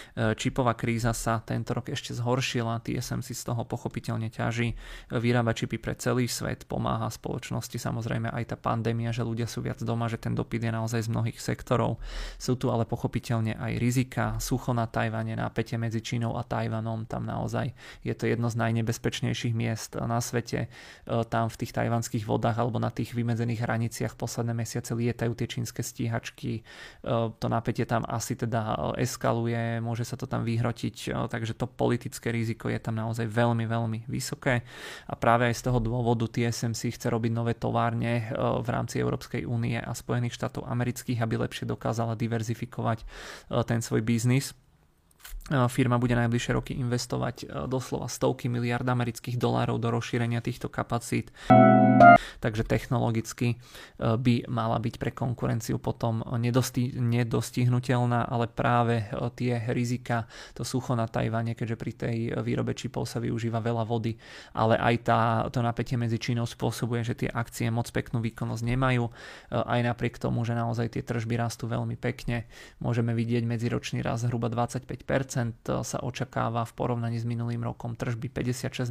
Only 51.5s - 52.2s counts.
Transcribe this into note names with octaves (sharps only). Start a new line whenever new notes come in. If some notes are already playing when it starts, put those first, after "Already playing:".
Already playing: B2 G#3 C4 E5 F#5
D#5 F5